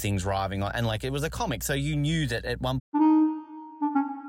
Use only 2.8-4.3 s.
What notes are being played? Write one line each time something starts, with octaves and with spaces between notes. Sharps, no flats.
D4
D#4
D4
C#4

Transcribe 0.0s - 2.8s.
things driving on, and like it was a comic, so you knew that at one